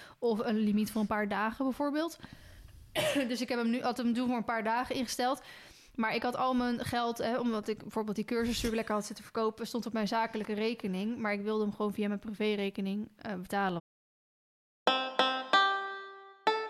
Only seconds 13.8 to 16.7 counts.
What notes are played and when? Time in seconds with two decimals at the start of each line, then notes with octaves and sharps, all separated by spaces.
14.87 C4
15.19 C4
15.53 G4
16.47 A4